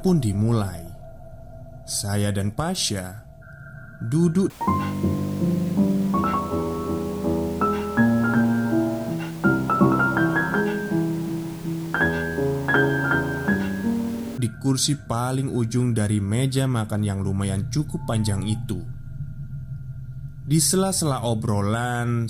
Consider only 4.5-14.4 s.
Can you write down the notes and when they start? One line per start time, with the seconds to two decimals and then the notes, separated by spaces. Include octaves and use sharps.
4.61 A#5
4.67 G1 C6
5.04 G1
5.41 F3
5.77 G2
6.14 E2 C#6
6.24 E6
6.33 C#6
6.51 E2
6.87 E2
7.24 E2
7.60 G#3 E6
7.97 A#2 G#6
8.24 F6
8.34 A#2 G6
8.71 E4
9.08 E3
9.44 C2 F6
9.70 E6
9.81 C2 C#6
9.92 E6
9.99 F6
10.17 E3 G6
10.36 G#6
10.54 G#3 G6
10.91 E3
11.27 E3
11.64 E3
11.94 G6
12.00 E2 G#6
12.38 C#3
12.68 G#6
12.74 C#3 G6
13.04 F6
13.11 E2 G6
13.47 G2 G#6
13.83 A#3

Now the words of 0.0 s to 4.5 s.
pun dimulai. Saya dan Pasha duduk